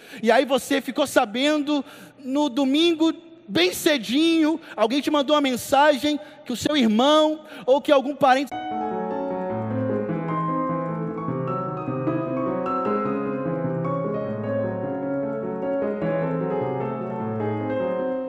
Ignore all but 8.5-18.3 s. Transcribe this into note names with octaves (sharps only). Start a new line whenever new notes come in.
D#4 F#5
A3
G#5
F#3
C#4 A5
F#3
A2
C4
G#3
E3
D#4 C6
C4
E3
A3
E3
C#6
C3
F#3 E6
D#3
D#6
C3
E4 D#6
C4
C#6
F#3
C4 E6
G#3 E6
C#3 D#6
C4
E3
C3
C#4 C#6
G#3
D#5
A2
C4 C#5
F#3
C#3
C#4
A3
F#3
C#4 C#5
G#3 D#5
E3 C#5
C4 A4
F#3
G#4
C3
A3 A4
F#3
A4
A2
D#4 G#4
C4
C5
F#3
C4